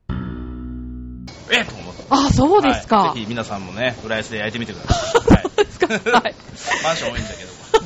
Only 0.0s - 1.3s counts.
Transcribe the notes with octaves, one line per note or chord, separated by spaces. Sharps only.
B1